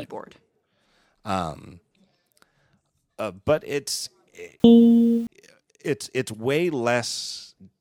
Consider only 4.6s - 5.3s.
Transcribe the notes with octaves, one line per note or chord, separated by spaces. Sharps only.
A#3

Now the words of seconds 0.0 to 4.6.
keyboard. uh, but it's